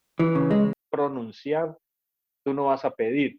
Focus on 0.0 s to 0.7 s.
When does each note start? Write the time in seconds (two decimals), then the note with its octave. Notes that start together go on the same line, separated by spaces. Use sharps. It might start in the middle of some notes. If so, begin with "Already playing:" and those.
0.19 E3
0.35 C#3
0.51 G#3